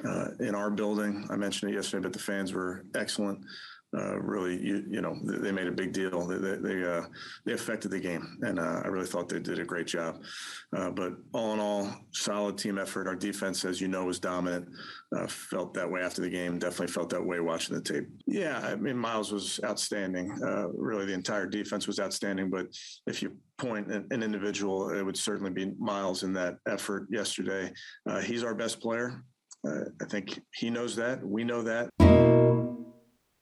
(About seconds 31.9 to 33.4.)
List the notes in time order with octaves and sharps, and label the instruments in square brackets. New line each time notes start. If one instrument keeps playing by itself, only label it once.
[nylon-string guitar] B2 A#3 E4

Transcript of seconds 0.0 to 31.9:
uh, in our building. I mentioned it yesterday, but the fans were excellent. Uh, really, you, you, know, they made a big deal. They they, uh, they affected the game, and uh, I really thought they did a great job. Uh, but all in all, solid team effort. Our defense, as you know, was dominant. Uh, felt that way after the game. Definitely felt that way watching the tape. Yeah, I mean, Miles was outstanding. really, the entire defense was outstanding. But if you point an, an individual, it would certainly be Miles in that effort yesterday. he's our best player. Uh, I think he knows that. We know that,